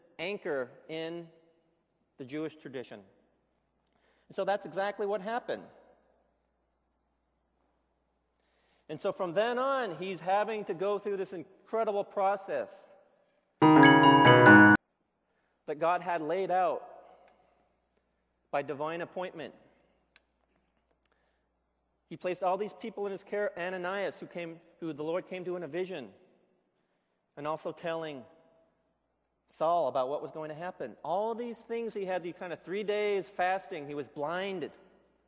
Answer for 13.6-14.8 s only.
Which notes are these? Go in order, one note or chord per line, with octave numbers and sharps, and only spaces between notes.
D#3 B5
C#3
G#6 C#7 F#7
C#3 B5
B2 G#6 C#7 F#7
G#2 F#6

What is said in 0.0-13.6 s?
anchor in the Jewish tradition. And so that's exactly what happened. And so from then on, he's having to go through this incredible process